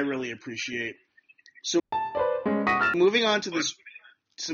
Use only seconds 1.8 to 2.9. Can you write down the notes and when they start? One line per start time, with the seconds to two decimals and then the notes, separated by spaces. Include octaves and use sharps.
1.92 A5
2.15 B4 C5 D5
2.46 G#3 C#4
2.67 F#5 C#6 D#6 A#6 B6 D#7
2.79 E6 F6 A6 E7